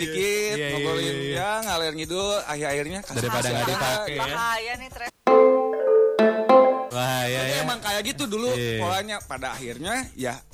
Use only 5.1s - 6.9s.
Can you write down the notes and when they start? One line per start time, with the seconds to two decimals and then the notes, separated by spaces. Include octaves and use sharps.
5.27 C4 A4
5.73 D5
5.80 C5
5.87 A4
5.95 C5
6.19 A3
6.49 C4
6.64 D5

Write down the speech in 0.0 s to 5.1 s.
dikit Iya, iya, ngobrolin iya, iya. ya ngalir ngidul akhir akhirnya Daripada nggak dipakai ya. Bahaya nih Tres.